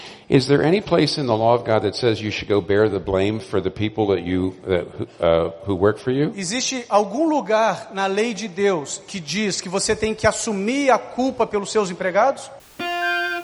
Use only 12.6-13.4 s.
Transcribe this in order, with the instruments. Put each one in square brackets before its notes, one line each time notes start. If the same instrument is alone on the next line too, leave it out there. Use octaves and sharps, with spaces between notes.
[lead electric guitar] F4
[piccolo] G6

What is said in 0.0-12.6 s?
Is there any place in the law of God that says you should go bear the blame for the people that you that, uh, who work for you? Existe algum lugar na lei de Deus que diz que você tem que assumir a culpa pelos seus empregados?